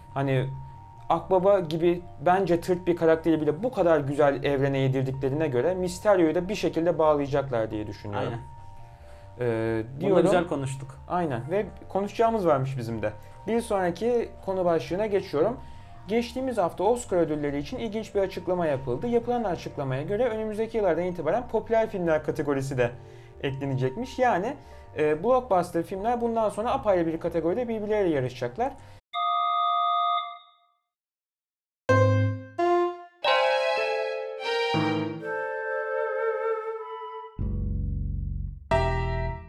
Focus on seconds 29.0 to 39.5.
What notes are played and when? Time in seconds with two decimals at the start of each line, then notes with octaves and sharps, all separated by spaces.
29.14 F5 D6 D#6
31.89 G#2 C4 C5
32.58 F4
33.24 C5 D5 E5 G5 G#5 A#5 C6
33.76 A4 E7
34.40 A#4 G5
34.74 A2 D#3 E3
35.21 A4 C5 D5 G6
36.76 B5
37.39 F#1 C#2
38.71 E1 G4 E5 A#5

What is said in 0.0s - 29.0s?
Hani Akbaba gibi bence tırt bir karakteri bile bu kadar güzel evrene yedirdiklerine göre Mysterio'yu da bir şekilde bağlayacaklar diye düşünüyorum. Aynen. Ee, Bunu diyorum. güzel konuştuk. Aynen ve konuşacağımız varmış bizim de. Bir sonraki konu başlığına geçiyorum. Geçtiğimiz hafta Oscar ödülleri için ilginç bir açıklama yapıldı. Yapılan açıklamaya göre önümüzdeki yıllardan itibaren popüler filmler kategorisi de eklenecekmiş. Yani e, blockbuster filmler bundan sonra apayrı bir kategoride birbirleriyle yarışacaklar.